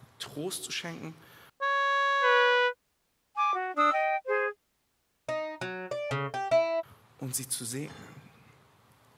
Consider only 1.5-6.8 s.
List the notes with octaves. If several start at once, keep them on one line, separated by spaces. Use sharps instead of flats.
C#5
B4
G#5 D6
F#4
D4 D#6 E6
D#5 G5
G#4 C5
D#4
F#3
D5
C#3
G4
E4